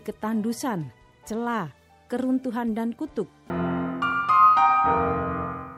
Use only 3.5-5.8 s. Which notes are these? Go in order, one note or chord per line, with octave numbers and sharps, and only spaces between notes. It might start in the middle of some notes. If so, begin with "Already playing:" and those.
Already playing: F1 F2 C3 F3
D6 F6
C6 D#6
G5 A#5
F1 D#2 D#3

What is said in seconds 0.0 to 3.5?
ketandusan, celah, keruntuhan dan kutuk,